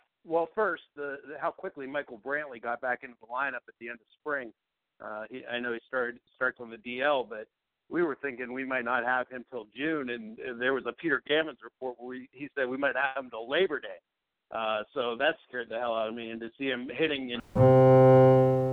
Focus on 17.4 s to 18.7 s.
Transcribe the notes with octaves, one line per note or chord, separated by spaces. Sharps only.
C3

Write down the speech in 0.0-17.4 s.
well, first, the, the how quickly Michael Brantley got back into the lineup at the end of spring. Uh, he, I know he started starts on the DL, but we were thinking we might not have him till June, and, and there was a Peter Gammons report where he, he said we might have him till Labor Day. Uh, so that scared the hell out of me, and to see him hitting in,